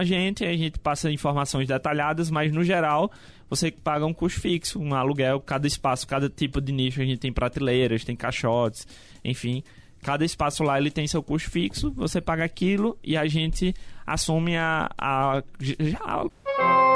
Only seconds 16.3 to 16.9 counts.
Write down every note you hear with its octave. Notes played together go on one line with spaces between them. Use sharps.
C#5
C3 F3 C4 C5